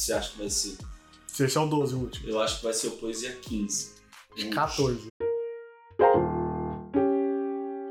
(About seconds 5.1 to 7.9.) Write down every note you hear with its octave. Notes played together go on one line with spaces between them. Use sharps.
A#4
G#4 A#4 C5 F5 G5 A#5
D#1 F4
C#4 G4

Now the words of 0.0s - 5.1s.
você acha que vai ser? Esse é o 12, o último. Eu acho que vai ser o Poesia 15. Um- 14,